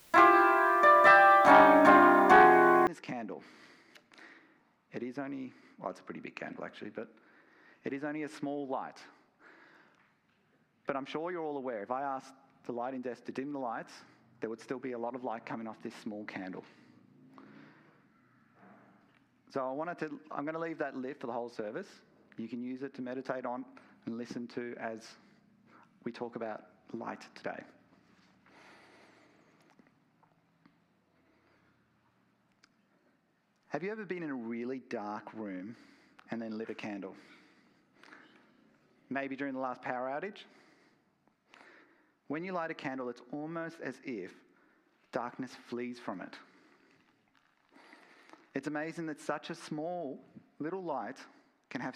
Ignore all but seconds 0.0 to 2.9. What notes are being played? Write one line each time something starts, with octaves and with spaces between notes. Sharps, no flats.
E4 F4 G4
D5
D5 E5 G5
D3 G3 C#4 D#4
C3 G3 F4
F3 F#4 G#4 C5